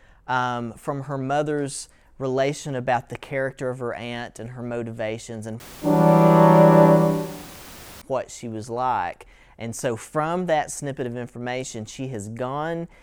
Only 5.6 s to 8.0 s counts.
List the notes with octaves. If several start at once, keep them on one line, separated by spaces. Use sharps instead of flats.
E3 F#3 G3 D4